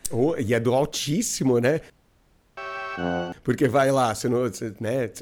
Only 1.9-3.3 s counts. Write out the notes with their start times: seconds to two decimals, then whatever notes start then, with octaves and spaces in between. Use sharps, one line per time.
2.57 G4 C#5 E5
2.98 F2 F#5